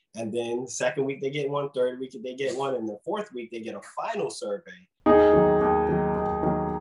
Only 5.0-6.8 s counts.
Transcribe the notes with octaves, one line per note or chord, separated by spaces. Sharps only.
D#2 D#4 G#4
D#3 F#3
D#2
D#3 F#3
D#2
D#3 F#3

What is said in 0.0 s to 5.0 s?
And then second week they get one, third week they get one, and the fourth week they get a final survey.